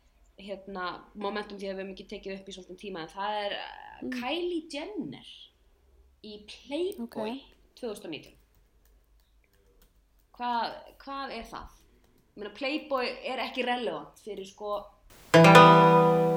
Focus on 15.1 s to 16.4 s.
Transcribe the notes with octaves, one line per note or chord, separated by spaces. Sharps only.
E3
G3
B3